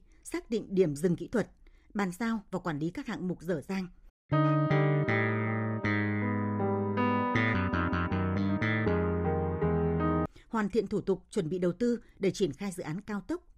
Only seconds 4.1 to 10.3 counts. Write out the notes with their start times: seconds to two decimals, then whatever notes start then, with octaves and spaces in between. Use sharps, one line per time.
4.32 D3 D#4
4.70 D3 G3
5.08 A2 G3
5.46 G3
5.83 G#2 D#4
6.21 B3
6.59 G3
6.97 B3
7.34 A2 B3
7.54 F#2
7.72 F2 D#4
7.92 F2
8.10 F#2 D#3
8.36 G2
8.49 D#4
8.61 A2
8.86 F2 G#3
9.25 D#3
9.62 E2 G#3
10.00 D#4